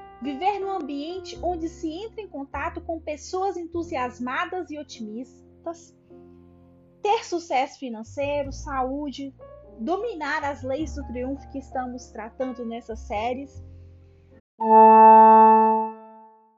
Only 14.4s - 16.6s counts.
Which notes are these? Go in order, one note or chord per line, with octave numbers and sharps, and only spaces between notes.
A3 A5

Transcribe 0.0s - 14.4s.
viver num ambiente onde se entra em contato com pessoas entusiasmadas e otimistas, ter sucesso financeiro, saúde, dominar as leis do triunfo que estamos tratando nessas séries,